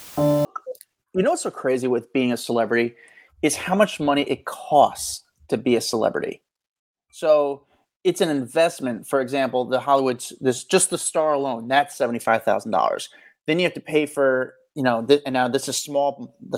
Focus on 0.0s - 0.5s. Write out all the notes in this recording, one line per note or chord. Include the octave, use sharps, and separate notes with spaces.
D3 D5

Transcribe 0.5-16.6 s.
so you know what's so crazy with being a celebrity is how much money it costs to be a celebrity. So it's an investment. For example, the Hollywood's this just the star alone that's seventy five thousand dollars. Then you have to pay for you know, th- and now this is small the